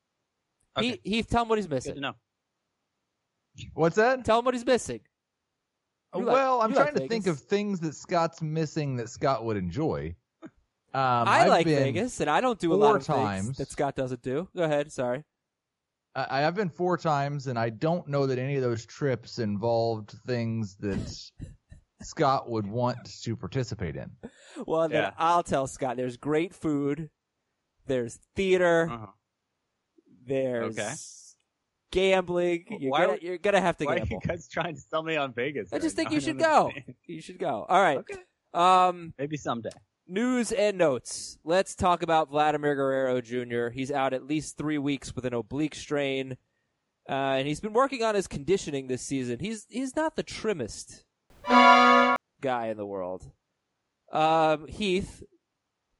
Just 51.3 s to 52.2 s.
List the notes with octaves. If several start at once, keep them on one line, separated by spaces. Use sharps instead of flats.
B3 C#5 D5 F5 B5